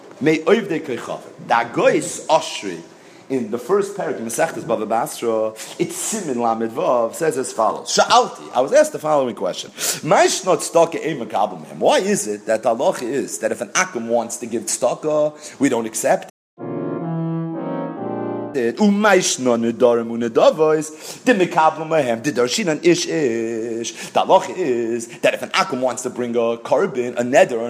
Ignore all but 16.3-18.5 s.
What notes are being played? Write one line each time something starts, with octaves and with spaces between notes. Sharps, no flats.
B2 D3 E3 A#3 C#4 F4
E3
E3 F#3 A#3 C4 C#4 D#4
A#2 F3 G#3 C4 D4 G4